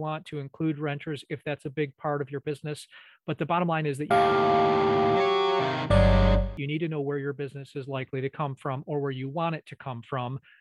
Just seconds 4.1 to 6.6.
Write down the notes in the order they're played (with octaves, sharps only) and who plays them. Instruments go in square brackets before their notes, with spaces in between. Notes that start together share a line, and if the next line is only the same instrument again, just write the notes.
[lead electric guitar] D#2 A2 [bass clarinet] G4 [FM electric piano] F5
[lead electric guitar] F#3 C#5
C3 D#3
[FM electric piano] G1 D5 [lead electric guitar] G2 G#3 [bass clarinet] F#3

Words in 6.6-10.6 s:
you need to know where your business is likely to come from or where you want it to come from